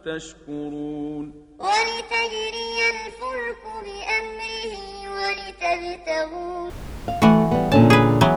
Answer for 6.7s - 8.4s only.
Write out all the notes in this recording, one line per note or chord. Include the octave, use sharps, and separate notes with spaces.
F5
E3 A3 F#4 F#5
G3 B3
A#2 D3 C#4 A5
G#4 B4
E3 F#3 B3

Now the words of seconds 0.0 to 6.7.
تشكرون. ولتجري الفلك بأمره ولتبتغوا